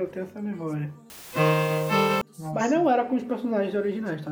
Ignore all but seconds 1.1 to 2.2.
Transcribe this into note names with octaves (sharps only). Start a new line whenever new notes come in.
D#3 C5
G3 A4 C5